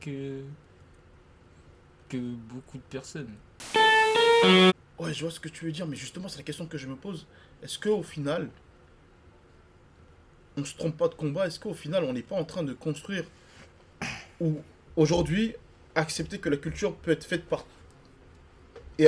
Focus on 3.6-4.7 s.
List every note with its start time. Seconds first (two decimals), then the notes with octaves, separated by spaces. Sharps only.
3.76 A4
4.16 A#4
4.43 F#3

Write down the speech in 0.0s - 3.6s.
que. Que beaucoup de personnes.